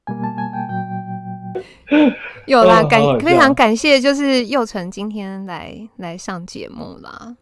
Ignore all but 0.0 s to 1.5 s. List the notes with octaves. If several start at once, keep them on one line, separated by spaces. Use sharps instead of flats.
B2 G3 A#3 G#5
A5
G#5
G5
A#2 F#3 G5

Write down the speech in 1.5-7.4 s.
有啦，感非常感谢，就是佑成今天来来上节目啦。